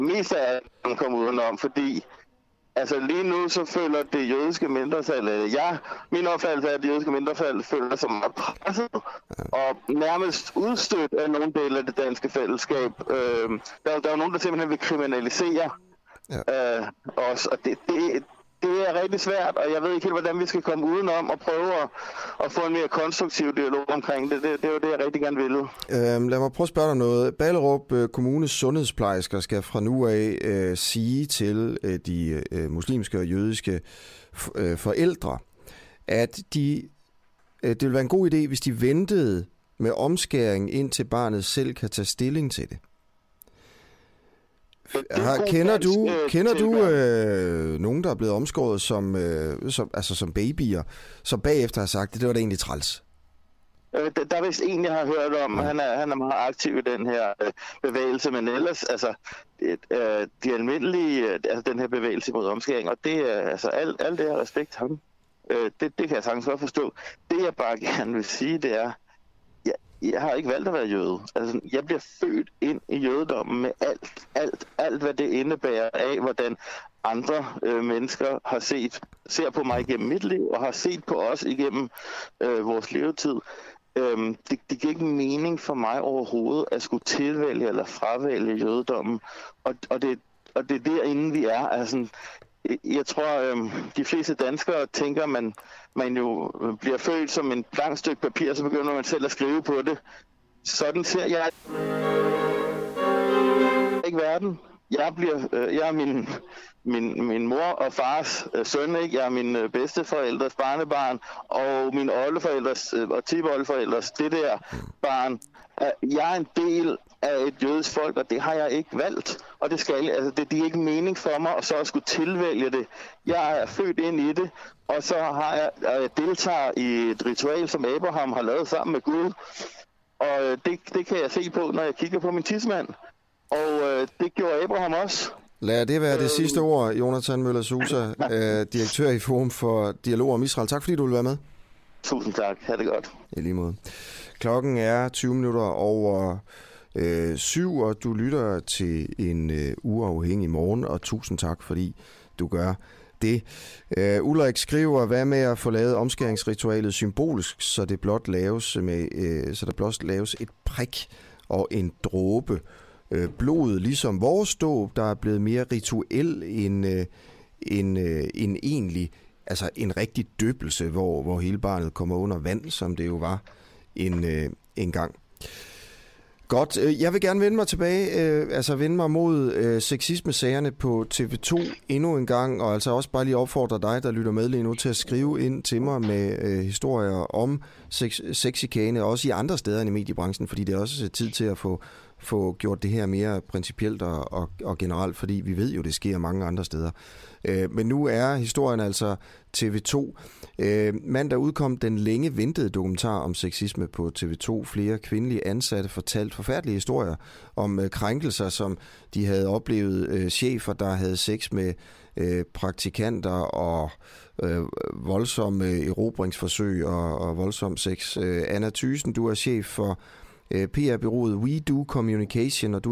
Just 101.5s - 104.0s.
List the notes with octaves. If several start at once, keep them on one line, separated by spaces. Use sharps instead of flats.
D#3 G#3 C4
A#4 C#5
A#4 C#5
G3 C4 A#4 C#5
G#4 C5
G#4 C5